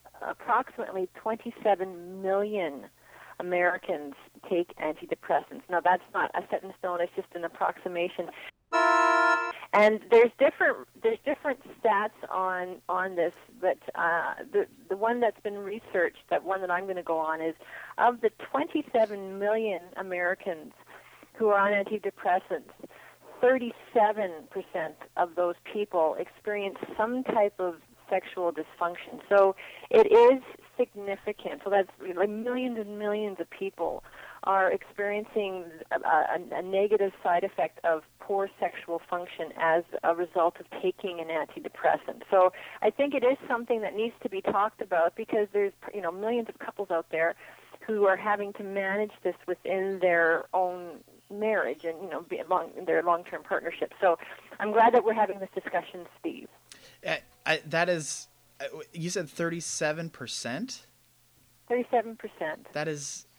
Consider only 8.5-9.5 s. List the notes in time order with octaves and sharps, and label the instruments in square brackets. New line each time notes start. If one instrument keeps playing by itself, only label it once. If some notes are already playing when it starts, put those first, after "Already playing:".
[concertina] E4 F4 A#4 E6